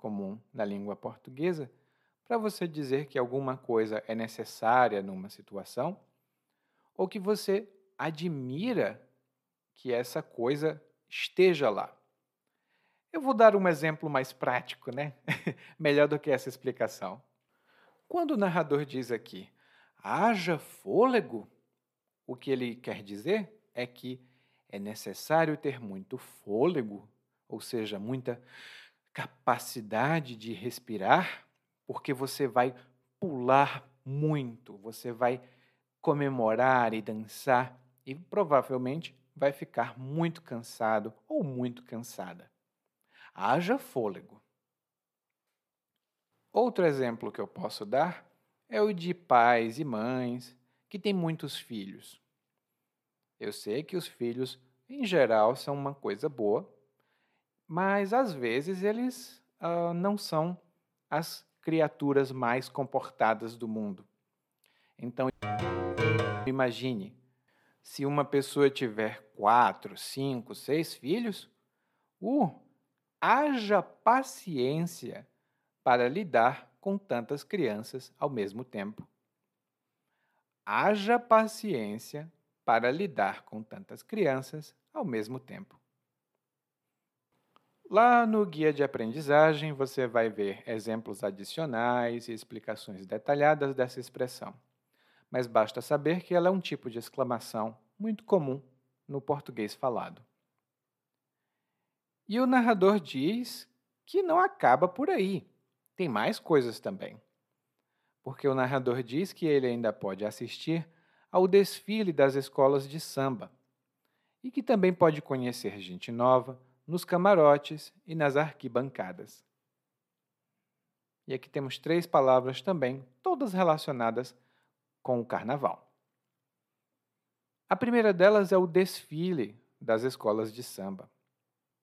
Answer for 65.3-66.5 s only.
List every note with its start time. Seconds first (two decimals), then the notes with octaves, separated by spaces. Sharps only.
65.42 G#2
65.59 F#2 F3
65.98 A2 D#3
66.19 G#2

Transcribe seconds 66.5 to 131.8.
imagine, se uma pessoa tiver quatro, cinco, seis filhos, uh, haja paciência para lidar com tantas crianças ao mesmo tempo. Haja paciência para lidar com tantas crianças ao mesmo tempo. Lá no guia de aprendizagem você vai ver exemplos adicionais e explicações detalhadas dessa expressão, mas basta saber que ela é um tipo de exclamação muito comum no português falado. E o narrador diz que não acaba por aí, tem mais coisas também. Porque o narrador diz que ele ainda pode assistir ao desfile das escolas de samba e que também pode conhecer gente nova nos camarotes e nas arquibancadas. E aqui temos três palavras também, todas relacionadas com o carnaval. A primeira delas é o desfile das escolas de samba.